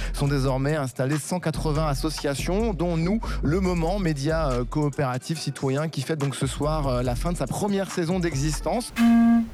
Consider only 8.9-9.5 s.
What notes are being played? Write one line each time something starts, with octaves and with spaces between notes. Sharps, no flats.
A#3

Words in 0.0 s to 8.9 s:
sont désormais installées 180 associations, dont nous, le moment, média euh, coopératif citoyen, qui fête donc ce soir euh, la fin de sa première saison d'existence.